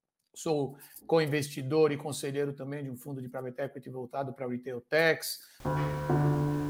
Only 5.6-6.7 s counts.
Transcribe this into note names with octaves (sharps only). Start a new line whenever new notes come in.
D2
D3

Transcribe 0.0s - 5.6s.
Sou co-investidor e conselheiro também de um fundo de private equity voltado para retail techs.